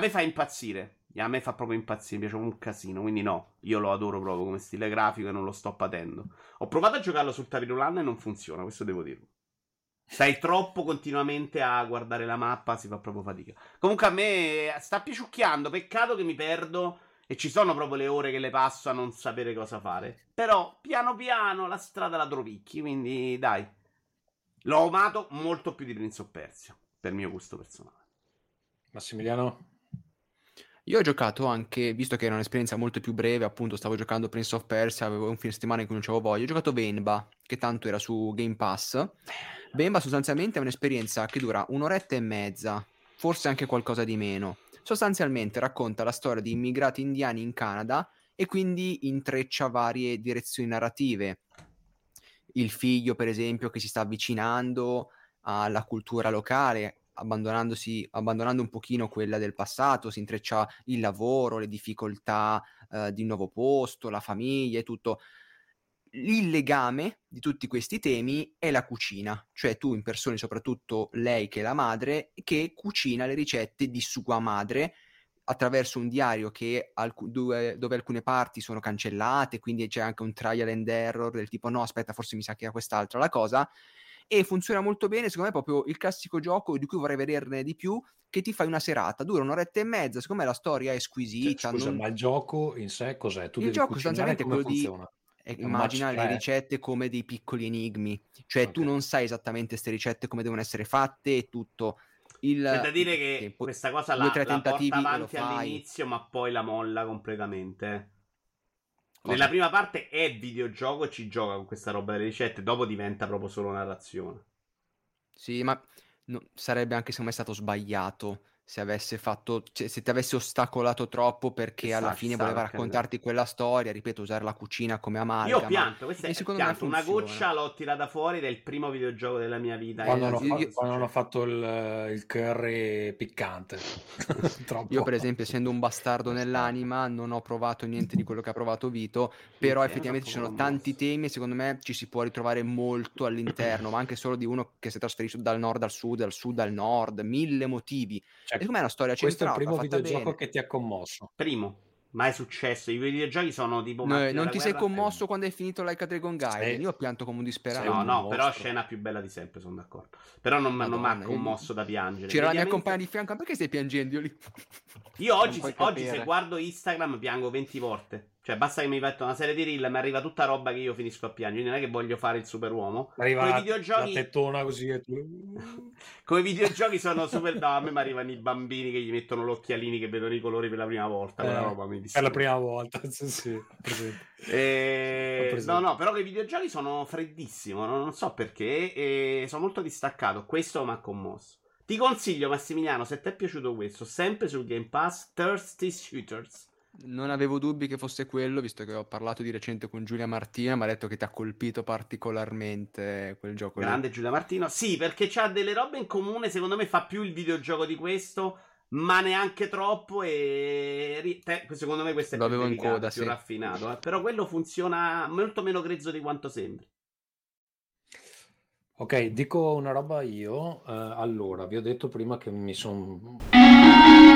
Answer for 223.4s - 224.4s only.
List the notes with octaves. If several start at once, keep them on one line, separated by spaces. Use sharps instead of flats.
B3
C#4
D#4
C#4